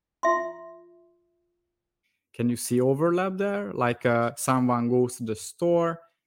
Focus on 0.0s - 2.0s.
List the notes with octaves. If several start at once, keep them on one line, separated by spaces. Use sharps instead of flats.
F4 E5 C6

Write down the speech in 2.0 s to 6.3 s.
Can you see overlap there? Like uh, someone goes to the store